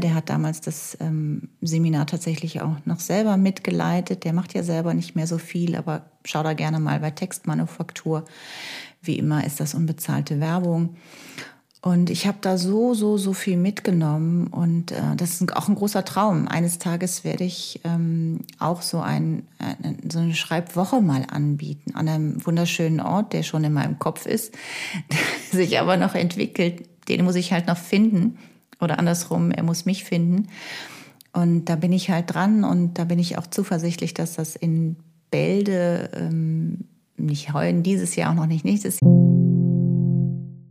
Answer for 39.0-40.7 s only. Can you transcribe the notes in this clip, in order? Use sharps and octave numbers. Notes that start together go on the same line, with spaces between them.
C3 F3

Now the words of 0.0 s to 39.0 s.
der hat damals das ähm, Seminar tatsächlich auch noch selber mitgeleitet, der macht ja selber nicht mehr so viel, aber schau da gerne mal bei Textmanufaktur. Wie immer ist das unbezahlte Werbung. Und ich habe da so, so, so viel mitgenommen. Und äh, das ist auch ein großer Traum. Eines Tages werde ich ähm, auch so, ein, äh, so eine Schreibwoche mal anbieten an einem wunderschönen Ort, der schon in meinem Kopf ist, der sich aber noch entwickelt. Den muss ich halt noch finden. Oder andersrum, er muss mich finden. Und da bin ich halt dran und da bin ich auch zuversichtlich, dass das in Bälde ähm, nicht heute, dieses Jahr, auch noch nicht nächstes